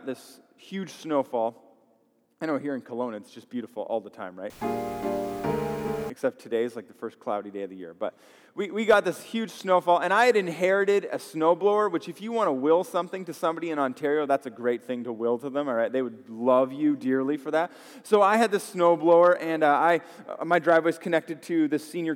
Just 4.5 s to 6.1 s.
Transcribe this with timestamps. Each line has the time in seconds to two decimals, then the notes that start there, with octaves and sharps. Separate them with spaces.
4.61 A#2 G3 D4 F4 G#4
5.03 A#2 G3 D4 F4
5.44 D2 D3 G#3 A#4
5.85 D3 G#3